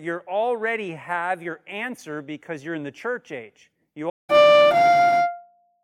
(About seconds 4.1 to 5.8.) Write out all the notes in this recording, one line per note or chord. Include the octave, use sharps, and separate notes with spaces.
D5
F5